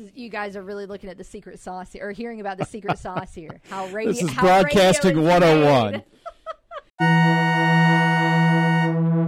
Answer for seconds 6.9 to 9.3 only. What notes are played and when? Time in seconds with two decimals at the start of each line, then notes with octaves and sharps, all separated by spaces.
7.00 E3 F#5 A#5